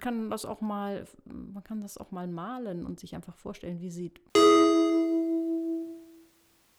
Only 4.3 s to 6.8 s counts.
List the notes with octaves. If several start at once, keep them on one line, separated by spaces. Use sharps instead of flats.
E4 G#4